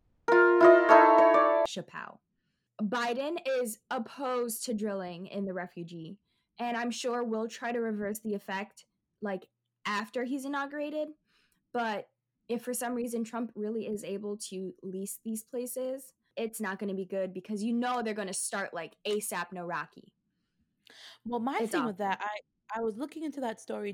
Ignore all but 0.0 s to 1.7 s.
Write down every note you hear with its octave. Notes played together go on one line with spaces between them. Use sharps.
F4 A#4
E4 F4 D#5
D#4 E4 A4 C#5
C#5
D5